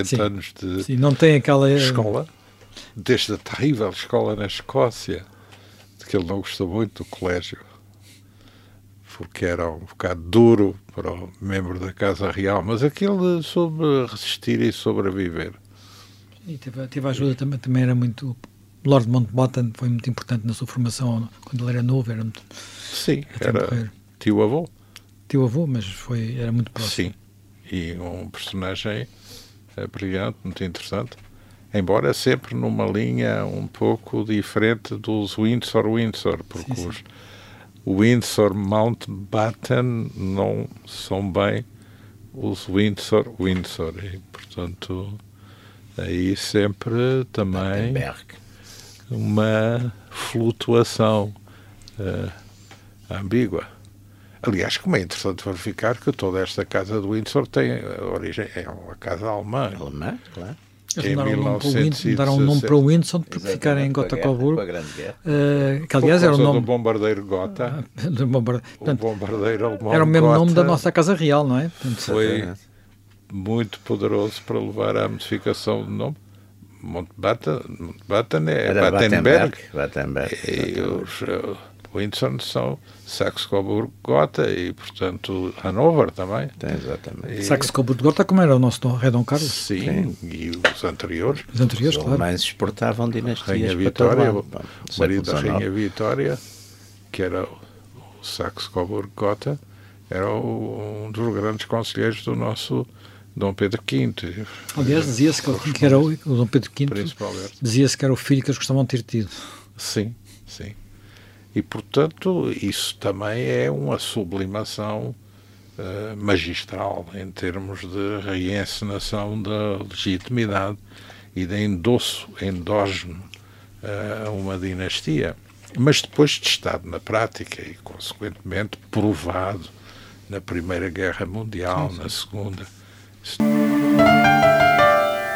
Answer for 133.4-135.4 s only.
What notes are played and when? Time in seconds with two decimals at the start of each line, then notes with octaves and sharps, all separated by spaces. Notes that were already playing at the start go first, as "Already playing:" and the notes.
Already playing: D3 A3 D4
133.99 E5
134.06 F5
134.24 G5
134.42 E5
134.60 F5
134.79 D5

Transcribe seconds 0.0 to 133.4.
sim, anos de sim, não tem aquela escola, desde a terrível escola na Escócia, de que ele não gostou muito do colégio porque era um bocado duro para o membro da Casa Real, mas aquele soube resistir e sobreviver. E teve, teve ajuda também, também era muito. Lord Mountbatten foi muito importante na sua formação quando ele era novo. Era muito, Sim, era tio-avô. Tio-avô, mas foi, era muito próximo. Sim, e um personagem é, brilhante, muito interessante. Embora sempre numa linha um pouco diferente dos Windsor-Windsor, porque sim, sim. os Windsor Mountbatten não são bem os Windsor Windsor e portanto aí sempre também uma flutuação uh, ambígua. Aliás, como é interessante verificar que toda esta casa do Windsor tem origem, é uma casa alemã. Alemã, claro. Eles mudaram um nome para o Windsor para ficar em Gotha Coburgo. Uh, que aliás era o nome. do bombardeiro Gotha. do bombardeiro, portanto, o bombardeiro alemão. Era o mesmo Gotha, nome da nossa Casa Real, não é? Portanto, foi muito poderoso para levar à modificação do nome. Montbatten, Montbatten é Battenberg. Battenberg. E os uh, Windsor são Saxe-Coburgo-Gotha e, portanto, Hanover também. Tem, exatamente. Saxe-Coburgo-Gotha, como era o nosso rei Dom Carlos? Sim, Sim, e os anteriores. Os anteriores, os claro. mais exportavam dinastias Rainha Vitória, o marido da Rainha Vitória, que era o Saxe-Coburgo-Gotha, era o, um dos grandes conselheiros do nosso Dom Pedro V. Aliás, dizia-se que, que, era o, o Dom Pedro V, dizia-se que era o filho que eles gostavam de ter tido. Sim, sim. E, portanto, isso também é uma sublimação uh, magistral em termos de reencenação da legitimidade e de endosso endógeno a uh, uma dinastia. Mas depois testado na prática e, consequentemente, provado na Primeira Guerra Mundial, sim, sim. na Segunda isso